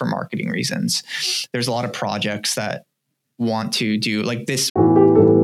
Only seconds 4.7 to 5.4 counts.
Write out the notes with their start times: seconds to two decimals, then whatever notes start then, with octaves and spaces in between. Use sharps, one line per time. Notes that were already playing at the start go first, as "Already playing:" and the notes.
4.76 A2 E3 B3 F#4
4.96 G4
5.15 A2 E3 G3 B3 A4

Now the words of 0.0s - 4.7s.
for marketing reasons. There's a lot of projects that want to do like this